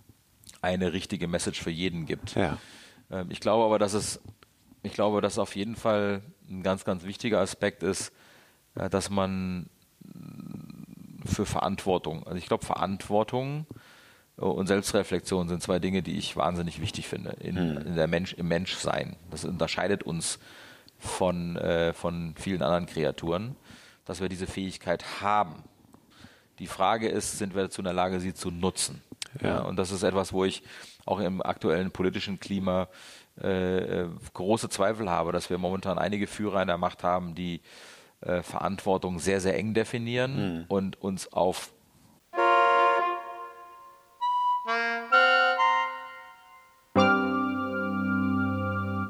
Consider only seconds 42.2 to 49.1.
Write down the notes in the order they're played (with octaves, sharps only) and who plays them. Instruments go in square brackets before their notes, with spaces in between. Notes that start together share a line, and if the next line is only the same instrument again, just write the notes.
[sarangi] F4 [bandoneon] A#4 C#5
[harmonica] B5
A#3
C4 F#5 F6
A#5 C6
[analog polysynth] G2 C4 D6 F6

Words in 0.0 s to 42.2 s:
eine richtige Message für jeden gibt. Ja. Ähm, ich glaube aber, dass es, ich glaube, dass auf jeden Fall ein ganz, ganz wichtiger Aspekt ist, äh, dass man für Verantwortung. Also ich glaube, Verantwortung und Selbstreflexion sind zwei Dinge, die ich wahnsinnig wichtig finde in, hm. in der Mensch, im Menschsein. Das unterscheidet uns von, äh, von vielen anderen Kreaturen, dass wir diese Fähigkeit haben. Die Frage ist, sind wir dazu in der Lage, sie zu nutzen? Ja. ja und das ist etwas, wo ich auch im aktuellen politischen Klima äh, äh große Zweifel habe, dass wir momentan einige Führer in der Macht haben, die äh, Verantwortung sehr, sehr eng definieren mhm. und uns auf